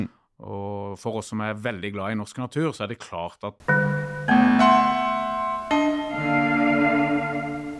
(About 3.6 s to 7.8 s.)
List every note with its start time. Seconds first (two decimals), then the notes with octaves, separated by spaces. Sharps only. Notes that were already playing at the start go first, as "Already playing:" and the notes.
3.68 D3 G3
4.28 G1 A3 B3 G6
4.59 E5 F#5 C6
5.71 D4 D#5 A5
6.13 D3 A#3 D4 F5